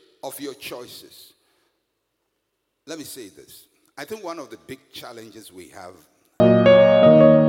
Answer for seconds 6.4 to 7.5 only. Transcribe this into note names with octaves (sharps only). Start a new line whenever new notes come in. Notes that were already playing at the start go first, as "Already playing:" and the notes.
Already playing: A#2 F#3 A#3 D#5
C#5
D#3 A#3 D#5
C#5